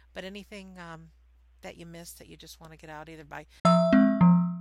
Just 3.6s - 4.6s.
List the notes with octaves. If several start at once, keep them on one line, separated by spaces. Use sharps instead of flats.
F3 E5 E6
G#3 C4
F3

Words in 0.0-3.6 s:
but anything um, that you missed that you just want to get out, either by